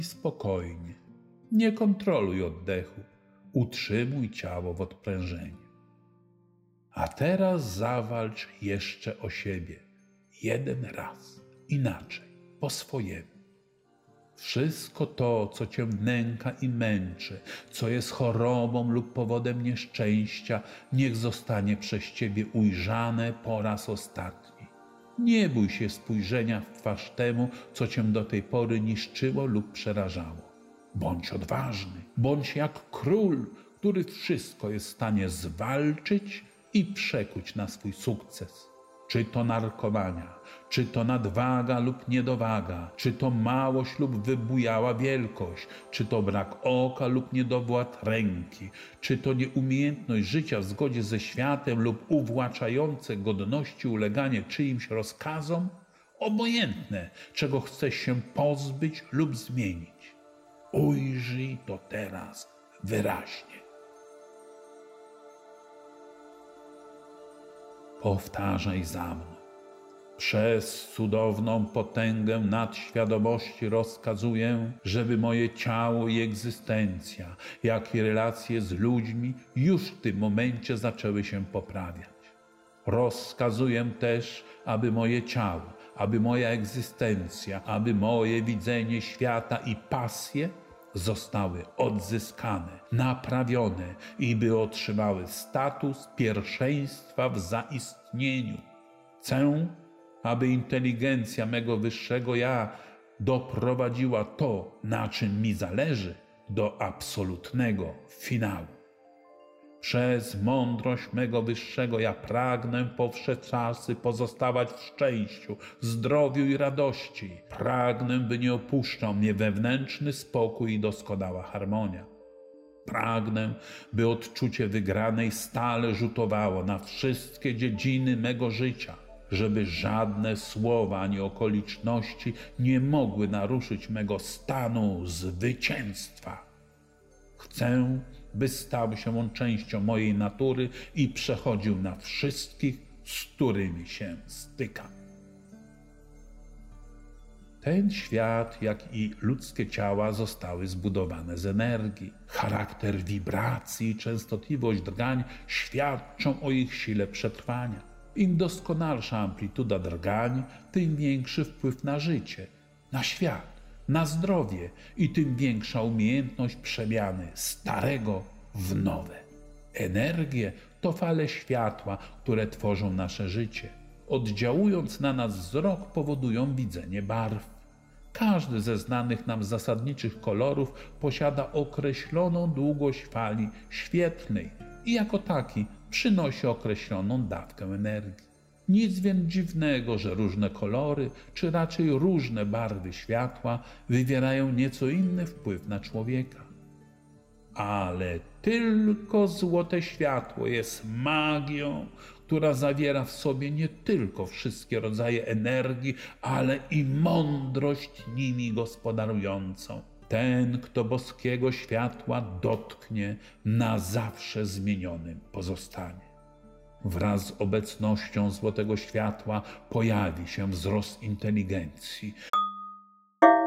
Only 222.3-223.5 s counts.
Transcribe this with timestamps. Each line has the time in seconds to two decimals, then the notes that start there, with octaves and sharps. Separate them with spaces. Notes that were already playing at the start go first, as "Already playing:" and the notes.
222.33 D#6
223.22 E4 G4 C#5 E5 F5 D6